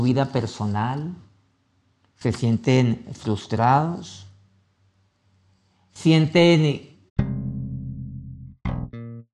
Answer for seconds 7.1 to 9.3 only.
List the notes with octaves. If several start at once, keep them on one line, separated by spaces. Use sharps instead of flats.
E1 C3 G3 G#3
E1 B1
A#2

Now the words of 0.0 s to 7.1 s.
vida personal, se sienten frustrados, sienten